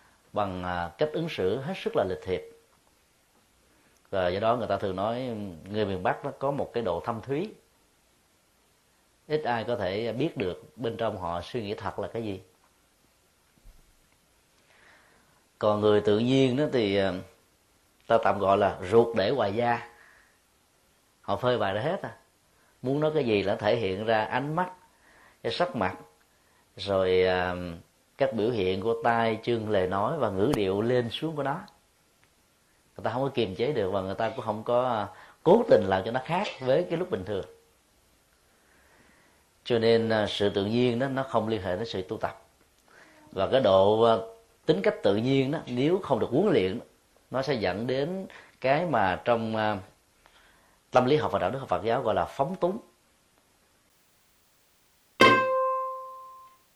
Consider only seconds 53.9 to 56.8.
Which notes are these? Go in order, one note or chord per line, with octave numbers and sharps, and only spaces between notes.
C5